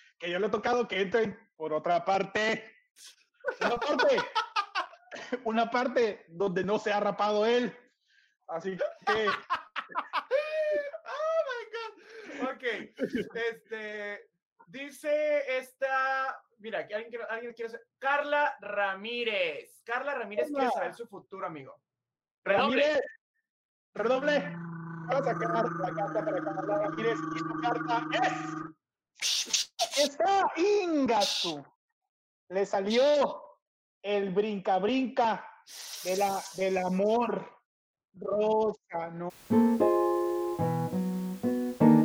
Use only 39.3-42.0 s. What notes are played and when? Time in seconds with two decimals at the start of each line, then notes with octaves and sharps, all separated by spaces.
39.50 A3 A#3 C4 A4
39.80 F4 G#4 C5 D#5 G#5
40.59 B2 E3
40.92 F#3
41.43 B3 F#4
41.80 D#3 E3 A#3 D4 A4 A5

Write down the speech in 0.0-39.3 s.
que yo le he tocado que entren por otra parte. Una parte, una parte donde no se ha rapado él. Así que. oh my God. Ok. Este. Dice esta. Mira, alguien quiere, alguien quiere saber. Carla Ramírez. Carla Ramírez quiere saber su futuro, amigo. Redoble. Redoble. Vamos a sacar la carta para Carla Ramírez y su carta es. Está Ingasu. Le salió el brinca-brinca de la, del amor. Rosa, no.